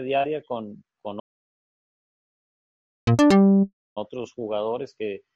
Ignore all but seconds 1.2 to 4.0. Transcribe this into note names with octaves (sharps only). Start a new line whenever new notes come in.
A#2
D4
G3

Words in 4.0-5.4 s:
otros jugadores que